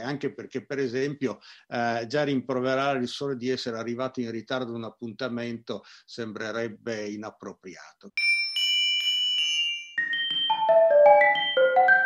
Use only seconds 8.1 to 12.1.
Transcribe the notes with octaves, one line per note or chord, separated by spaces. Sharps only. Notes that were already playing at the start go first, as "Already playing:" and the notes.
D7
F#7
F#7
F7
A#6
G7
G7
A5
E5
D5
G#5
B6
G7
C5
F#5
G6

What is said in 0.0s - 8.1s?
anche perché per esempio eh, già rimproverare il sole di essere arrivato in ritardo ad un appuntamento sembrerebbe inappropriato.